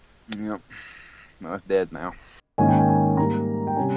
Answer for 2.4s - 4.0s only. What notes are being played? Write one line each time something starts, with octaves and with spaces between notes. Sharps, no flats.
G#2 D#3 A#3 C#4 G#5
G5
G#5
G#5
G#2 G3 A#3 A#5
G5
C3 G3 C#4 G#5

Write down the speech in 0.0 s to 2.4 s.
Yep. No, it's dead now.